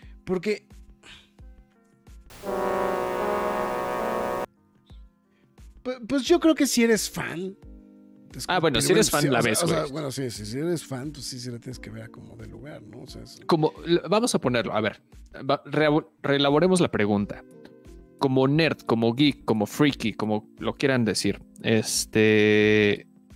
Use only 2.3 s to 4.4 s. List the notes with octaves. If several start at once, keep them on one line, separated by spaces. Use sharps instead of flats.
C#2 B2 F#3 G3
G#3
A3